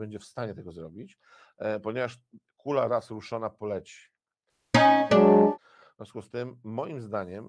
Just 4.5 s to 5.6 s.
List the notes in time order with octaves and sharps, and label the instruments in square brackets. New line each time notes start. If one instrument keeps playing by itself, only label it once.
[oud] C#4 D#4
[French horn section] F#3 G#3 [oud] D4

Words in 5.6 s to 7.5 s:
W związku z tym, moim zdaniem,